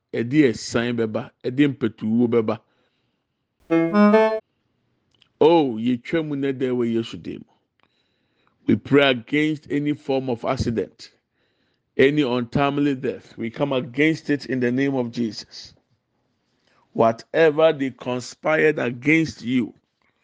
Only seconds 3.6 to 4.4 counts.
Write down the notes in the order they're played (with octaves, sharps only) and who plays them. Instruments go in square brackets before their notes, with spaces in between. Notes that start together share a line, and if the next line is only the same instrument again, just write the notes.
[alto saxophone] E3
G#3
A3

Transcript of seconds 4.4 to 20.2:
Oh yɛtwa mu nɛ da wɔ yesu dim mu we pray against any form of accident any untimely death we come against it in the name of jesus whatever they conspired against you